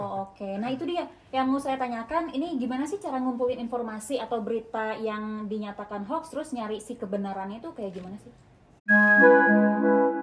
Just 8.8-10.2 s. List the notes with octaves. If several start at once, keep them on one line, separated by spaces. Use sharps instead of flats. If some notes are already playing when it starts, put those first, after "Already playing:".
G#3 G#6
C#4 E4 B4
G#3
C#4 E4 B4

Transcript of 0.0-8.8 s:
oke, nah itu dia yang mau saya tanyakan. Ini gimana sih cara ngumpulin informasi atau berita yang dinyatakan hoax, terus nyari si kebenarannya itu kayak gimana sih?